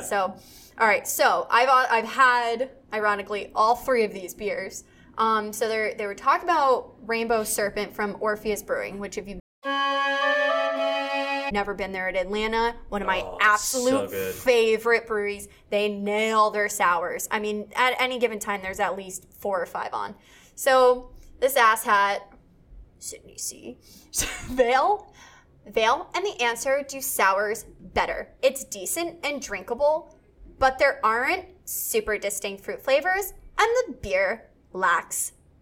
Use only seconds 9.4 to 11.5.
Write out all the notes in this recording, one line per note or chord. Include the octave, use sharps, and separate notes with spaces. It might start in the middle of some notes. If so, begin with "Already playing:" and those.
C#4 C#5
C#5
D5
E5
C#4 E5